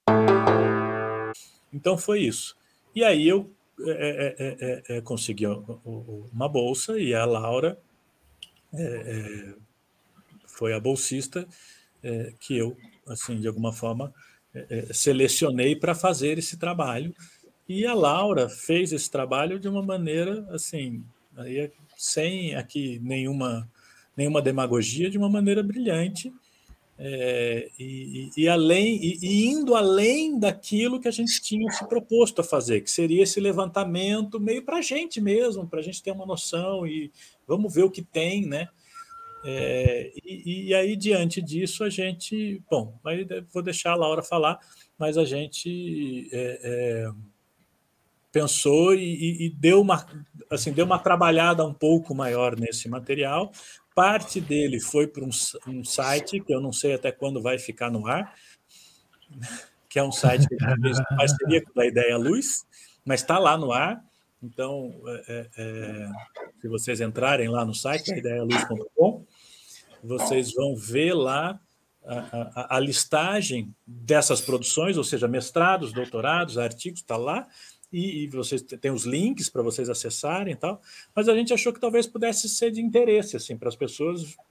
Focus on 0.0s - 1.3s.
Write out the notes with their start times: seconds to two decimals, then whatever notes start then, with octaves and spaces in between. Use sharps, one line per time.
0.08 A2 A3
0.28 G3 G4
0.47 A2 F3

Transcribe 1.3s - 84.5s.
Então foi isso. E aí eu é, é, é, é, é consegui uma bolsa e a Laura é, foi a bolsista que eu, assim, de alguma forma, é, é, selecionei para fazer esse trabalho. E a Laura fez esse trabalho de uma maneira assim, aí, sem aqui nenhuma, nenhuma demagogia, de uma maneira brilhante. É, e, e, além e, e, indo além daquilo que a gente tinha se proposto a fazer, que seria esse levantamento meio para a gente mesmo, para a gente ter uma noção e vamos ver o que tem, né? É, e, e, aí, diante disso, a gente. Bom, aí vou deixar a Laura falar, mas a gente é, é, pensou e, e, deu, uma, assim, deu uma trabalhada um pouco maior nesse material. Parte dele foi para um, um, site, que eu não sei até quando vai ficar no ar, que é um site que fez parceria com a Ideia Luz, mas está lá no ar. Então, é, é, se vocês entrarem lá no site, ideialuz.com, vocês vão ver lá a, a, a, listagem dessas produções, ou seja, mestrados, doutorados, artigos, está lá, e, e, vocês têm os links para vocês acessarem e tal, mas a gente achou que talvez pudesse ser de interesse, assim, para as pessoas